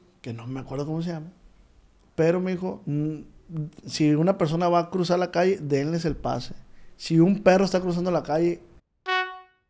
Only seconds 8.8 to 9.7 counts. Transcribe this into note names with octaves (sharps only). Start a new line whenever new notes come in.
F#4